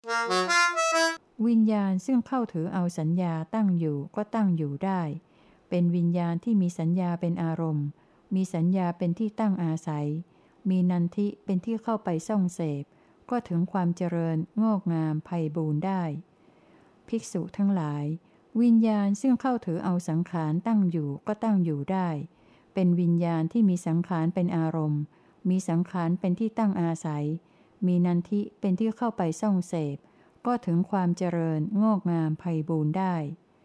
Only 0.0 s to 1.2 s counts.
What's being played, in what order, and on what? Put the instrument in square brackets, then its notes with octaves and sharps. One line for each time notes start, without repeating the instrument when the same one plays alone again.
[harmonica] A#3
F#3
F4
E5
E4